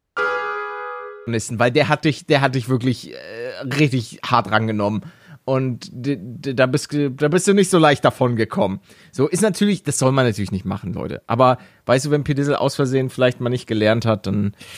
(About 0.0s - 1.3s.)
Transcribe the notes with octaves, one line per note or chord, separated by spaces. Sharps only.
G#4 B4 D6 F6